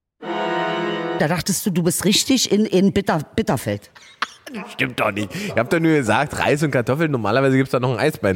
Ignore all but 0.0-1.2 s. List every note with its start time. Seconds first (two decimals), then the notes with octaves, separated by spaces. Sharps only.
0.23 E3 F3 G#3 E4 F#5 A#5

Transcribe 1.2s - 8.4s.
Da dachtest du, du bist richtig in, in Bitter, Bitterfeld. Stimmt doch nicht. Ich habe doch nur gesagt, Reis und Kartoffeln, normalerweise gibt es da noch ein Eisbein